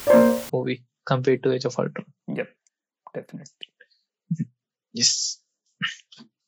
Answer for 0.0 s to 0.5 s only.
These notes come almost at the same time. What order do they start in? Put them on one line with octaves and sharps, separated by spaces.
D5 C5 A#3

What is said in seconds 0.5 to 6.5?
movie compared to Age of Ultron. Yep, definitely. Yes.